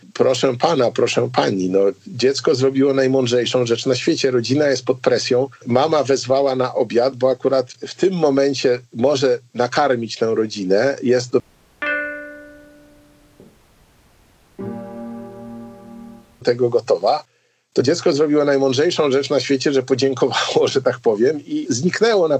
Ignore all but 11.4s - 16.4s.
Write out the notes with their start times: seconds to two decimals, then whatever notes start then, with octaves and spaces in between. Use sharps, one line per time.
11.82 D4 C5
14.59 A#2 G3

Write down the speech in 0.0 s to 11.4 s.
Proszę pana, proszę pani, no dziecko zrobiło najmądrzejszą rzecz na świecie. Rodzina jest pod presją. Mama wezwała na obiad, bo akurat w tym momencie może nakarmić tę rodzinę, jest do